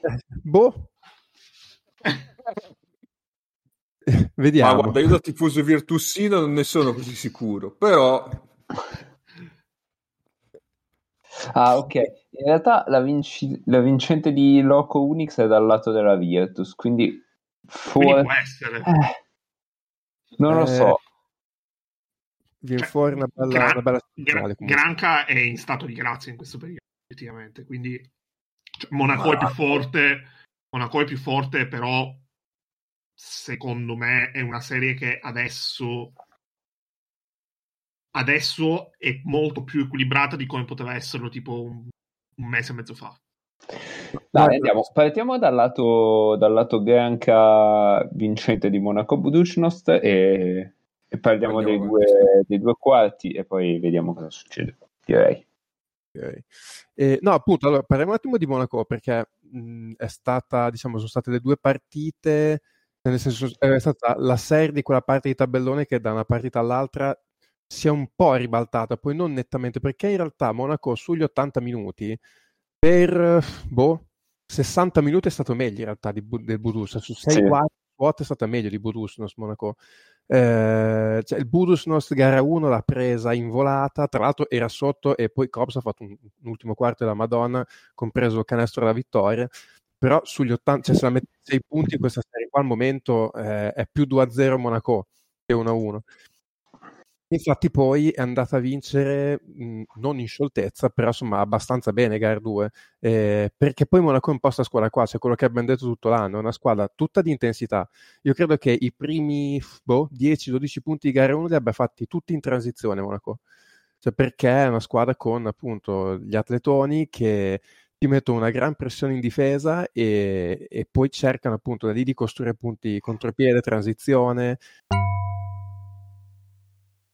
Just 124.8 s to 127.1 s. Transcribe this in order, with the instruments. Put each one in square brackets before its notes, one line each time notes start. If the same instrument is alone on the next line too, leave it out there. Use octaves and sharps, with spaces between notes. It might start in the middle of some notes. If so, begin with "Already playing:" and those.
[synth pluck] G2 F5 B5 C#7